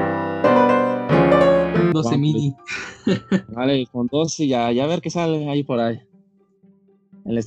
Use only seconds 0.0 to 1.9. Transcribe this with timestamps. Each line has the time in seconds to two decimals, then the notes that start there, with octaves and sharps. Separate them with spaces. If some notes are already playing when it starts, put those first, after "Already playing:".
Already playing: G2 E3 G3 C4
0.44 B2 G3 B3 D4 C5
0.56 B4
0.69 C5
1.09 D2 D3 F3 G#3 C#4
1.32 D5
1.41 C#5
1.74 F3 A3